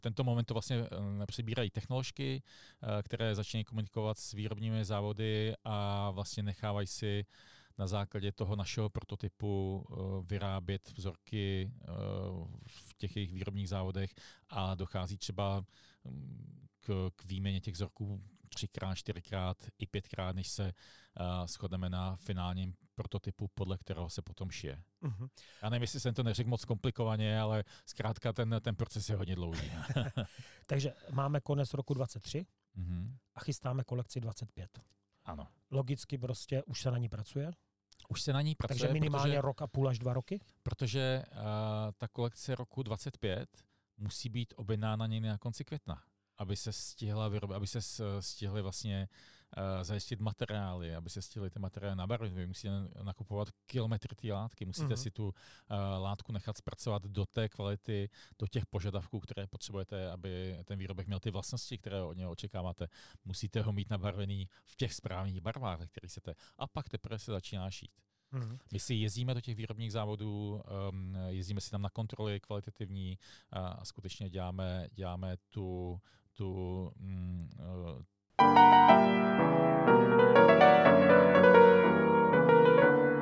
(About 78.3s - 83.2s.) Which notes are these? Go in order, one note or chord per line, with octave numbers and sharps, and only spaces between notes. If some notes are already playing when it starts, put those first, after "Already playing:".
G2 D3 A#3 G5 B5
F#5 A#5
F#5 A#5
A#2 G3 A#3 E5 G5
E2 C#3 E3
B2 G3 A#3 A#4
A#4
B4
F#2 E3 G3 A#3 A#4 C#5
C#5 E5
D5 F#5
F#2 D3 F#3 A#3 C#5 E5
C#5
B4 D5
G2 F#3 A#3 C#5
B4
A#4 C#5
F#2 E3 G3 A#3
E2 C#3 E3 A#3 B4
A#4
B4
C#5
E2 D3 A#3 B4